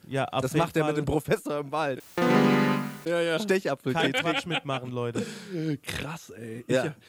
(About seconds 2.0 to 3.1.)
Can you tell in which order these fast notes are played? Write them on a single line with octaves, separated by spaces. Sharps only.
F3 B3 D3 G3 G#3